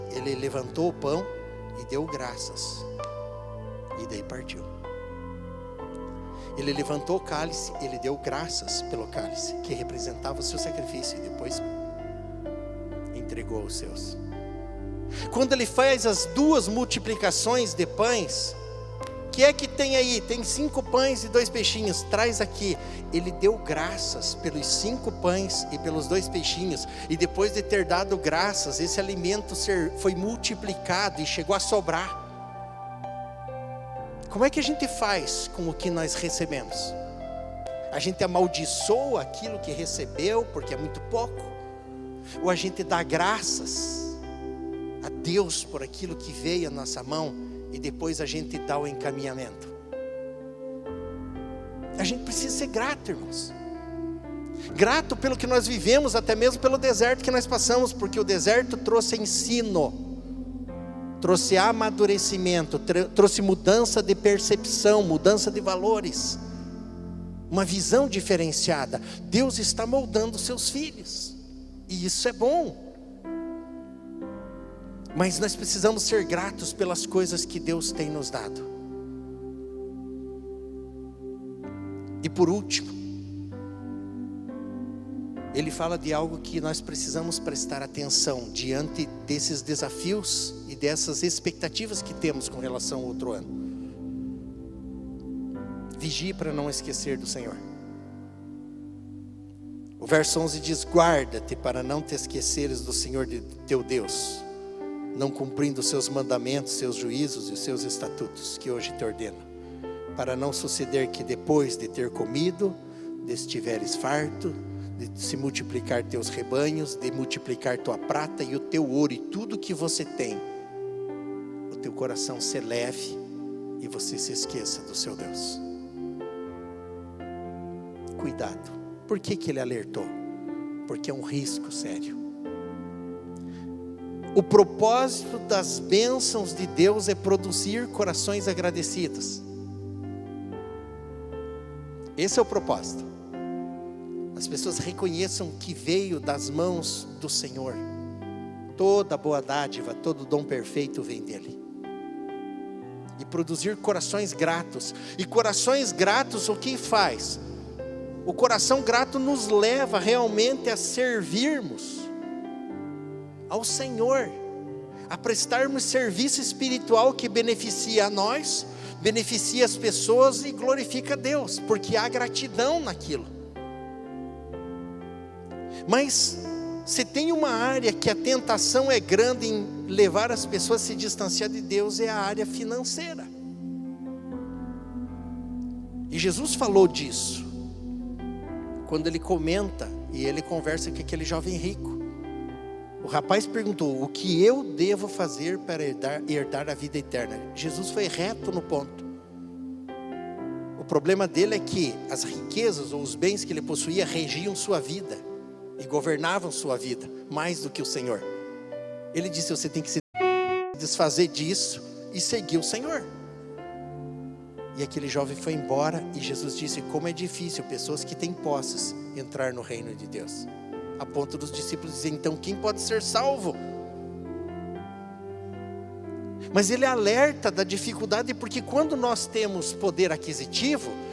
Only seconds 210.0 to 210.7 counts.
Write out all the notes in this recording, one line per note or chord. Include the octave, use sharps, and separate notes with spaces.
F#4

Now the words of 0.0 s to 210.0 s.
ele levantou o pão e deu graças. E daí partiu. Ele levantou o cálice, ele deu graças pelo cálice, que representava o seu sacrifício, e depois entregou os seus. Quando ele faz as duas multiplicações de pães, que é que tem aí? Tem cinco pães e dois peixinhos, traz aqui. Ele deu graças pelos cinco pães e pelos dois peixinhos, e depois de ter dado graças, esse alimento foi multiplicado e chegou a sobrar. Como é que a gente faz com o que nós recebemos? A gente amaldiçoa aquilo que recebeu porque é muito pouco? Ou a gente dá graças a Deus por aquilo que veio à nossa mão e depois a gente dá o encaminhamento? A gente precisa ser grato, irmãos. Grato pelo que nós vivemos, até mesmo pelo deserto que nós passamos, porque o deserto trouxe ensino trouxe amadurecimento, trouxe mudança de percepção, mudança de valores, uma visão diferenciada. Deus está moldando seus filhos, e isso é bom. Mas nós precisamos ser gratos pelas coisas que Deus tem nos dado. E por último, ele fala de algo que nós precisamos prestar atenção diante desses desafios e dessas expectativas que temos com relação ao outro ano. Vigie para não esquecer do Senhor. O verso 11 diz: Guarda-te para não te esqueceres do Senhor de teu Deus, não cumprindo os seus mandamentos, seus juízos e os seus estatutos que hoje te ordeno, para não suceder que depois de ter comido, estiveres farto, de se multiplicar teus rebanhos, de multiplicar tua prata e o teu ouro e tudo que você tem, o teu coração se leve e você se esqueça do seu Deus. Cuidado. Por que, que ele alertou? Porque é um risco sério. O propósito das bênçãos de Deus é produzir corações agradecidos. Esse é o propósito as pessoas reconheçam que veio das mãos do Senhor. Toda boa dádiva, todo dom perfeito vem dele. E produzir corações gratos. E corações gratos o que faz? O coração grato nos leva realmente a servirmos ao Senhor, a prestarmos serviço espiritual que beneficia a nós, beneficia as pessoas e glorifica a Deus, porque há gratidão naquilo. Mas se tem uma área que a tentação é grande em levar as pessoas a se distanciar de Deus, é a área financeira. E Jesus falou disso, quando ele comenta e ele conversa com aquele jovem rico. O rapaz perguntou: O que eu devo fazer para herdar, herdar a vida eterna? Jesus foi reto no ponto problema dele é que as riquezas ou os bens que ele possuía regiam sua vida e governavam sua vida mais do que o Senhor. Ele disse: Você tem que se